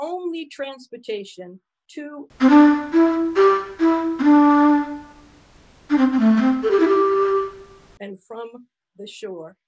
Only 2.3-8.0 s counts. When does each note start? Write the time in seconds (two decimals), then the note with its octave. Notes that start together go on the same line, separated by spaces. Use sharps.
2.41 C4
2.50 D4
2.93 E4
3.36 G4
3.80 E4
4.19 C4
4.24 D4
5.90 D4
5.98 C4
6.13 C4
6.20 A3
6.37 A3
6.41 C4
6.63 A4
6.71 G4
6.80 E4
6.88 G4